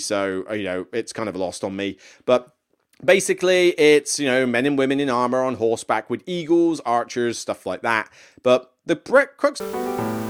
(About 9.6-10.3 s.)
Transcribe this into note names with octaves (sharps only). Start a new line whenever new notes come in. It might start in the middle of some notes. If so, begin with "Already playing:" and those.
Already playing: G3 A4
B3 F#4
G4
A2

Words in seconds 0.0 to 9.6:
so you know it's kind of lost on me. But basically, it's you know men and women in armor on horseback with eagles, archers, stuff like that. But the crux